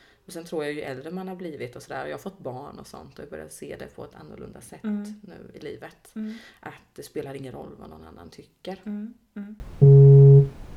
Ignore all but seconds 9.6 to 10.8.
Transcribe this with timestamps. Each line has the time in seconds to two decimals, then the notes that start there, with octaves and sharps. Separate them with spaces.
9.81 C#3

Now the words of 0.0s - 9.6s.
Och sen tror jag ju äldre man har blivit och sådär, och jag har fått barn och sånt och jag börjar se det på ett annorlunda sätt Mm. nu i livet. Mm. Att det spelar ingen roll vad någon annan tycker. Mm. Mm.